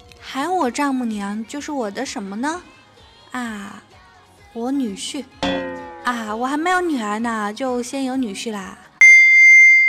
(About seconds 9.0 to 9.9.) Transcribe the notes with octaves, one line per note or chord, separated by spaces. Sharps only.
C7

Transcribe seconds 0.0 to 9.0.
喊我丈母娘就是我的什么呢？啊，我女婿。啊，我还没有女儿呢，就先有女婿啦，